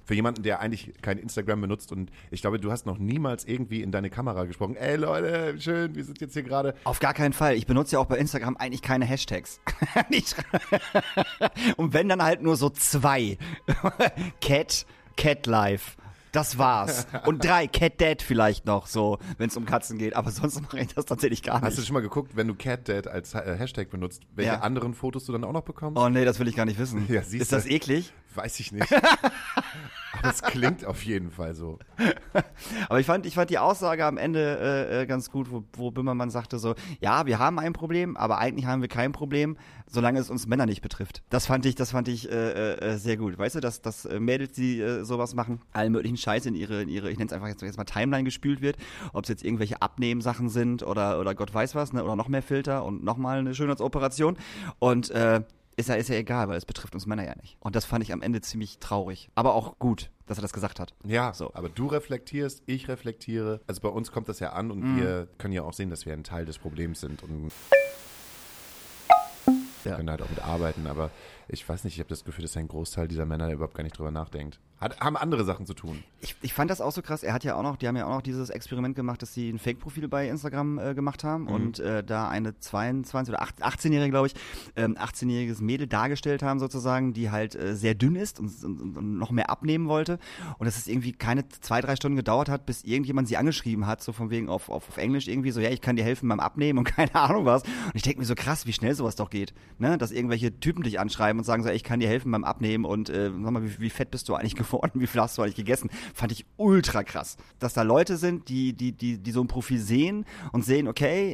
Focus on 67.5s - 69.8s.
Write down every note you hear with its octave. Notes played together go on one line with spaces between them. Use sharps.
C#5 A6 D7
F5 F#5 G#5 D#6
C4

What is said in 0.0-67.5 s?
Für jemanden, der eigentlich kein Instagram benutzt und ich glaube, du hast noch niemals irgendwie in deine Kamera gesprochen, ey Leute, schön, wir sind jetzt hier gerade. Auf gar keinen Fall. Ich benutze ja auch bei Instagram eigentlich keine Hashtags. Und wenn dann halt nur so zwei. Cat, Cat Life. Das war's. Und drei, Cat Dead vielleicht noch, so, wenn es um Katzen geht. Aber sonst mache ich das tatsächlich gar Hast du nicht. schon mal geguckt, wenn du CatDad als äh, Hashtag benutzt, welche Ja. anderen Fotos du dann auch noch bekommst? Oh nee, das will ich gar nicht wissen. Ja, Ist das eklig? Weiß ich nicht. Aber es klingt auf jeden Fall so. Aber ich fand, ich fand die Aussage am Ende äh, äh, ganz gut, wo, wo Bimmermann sagte so, ja, wir haben ein Problem, aber eigentlich haben wir kein Problem, solange es uns Männer nicht betrifft. Das fand ich, das fand ich äh, äh, sehr gut. Weißt du, dass, dass äh, Mädels, die äh, sowas machen, allen möglichen Scheiß in ihre, in ihre, ich nenne es einfach jetzt, jetzt mal Timeline gespült wird, ob es jetzt irgendwelche Abnehmsachen sind oder oder Gott weiß was, ne, oder noch mehr Filter und nochmal eine Schönheitsoperation. Und äh, ist ja, ist ja egal, weil es betrifft uns Männer ja nicht. Und das fand ich am Ende ziemlich traurig. Aber auch gut, dass er das gesagt hat. Ja, So. aber du reflektierst, ich reflektiere. Also bei uns kommt das ja an und wir können ja auch sehen, dass wir ein Teil des Problems sind und Mhm.